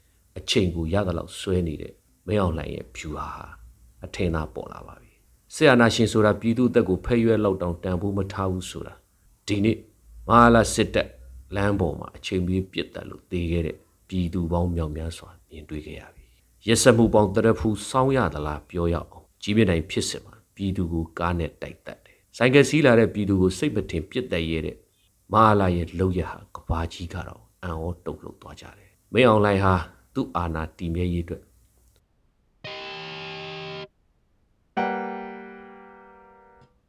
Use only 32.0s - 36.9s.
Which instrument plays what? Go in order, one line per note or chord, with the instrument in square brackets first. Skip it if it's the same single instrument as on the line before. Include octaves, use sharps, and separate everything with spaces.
[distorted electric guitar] G4 D#5
[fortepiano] G3 A#3 B4 F#5 G5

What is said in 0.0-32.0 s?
အချိန်ကိုရသလောက်ဆွဲနေတဲ့မင်းအောင်လှိုင်ရဲ့ဖြူဟာအထင်သာပေါ်လာပါပြီဆရာနာရှင်ဆိုတာပြည်သူအသက်ကိုဖဲ့ရွက်လောက်တောင်တန်ဖိုးမထားဘူးဆိုတာဒီနေ့မဟာလာစစ်တပ်လမ်းပေါ်မှာအချိန်ပြေးပြစ်တက်လို့တေးခဲ့တဲ့ပြည်သူပေါင်းမြောက်များစွာမြင်တွေ့ခဲ့ရပြီရက်စက်မှုပေါင်းတရဖူးစောင်းရသလားပြောရအောင် ကြီးမြင့်တိုင်းဖြစ်စဉ်မှာပြည်သူကိုကားနဲ့တိုက်တက်တယ်။ဆိုင်ကယ်စီးလာတဲ့ပြည်သူကိုစိတ်မတင်ပြစ်တက်ရဲတဲ့မဟာလာရဲ့လှုပ်ရဟာကဘာကြီးကတော့အံ့ဩတုန်လှုပ်သွားကြတယ်။မင်းအောင်လှိုင်ဟာသူ့အာဏာတည်မြဲရေးအတွက်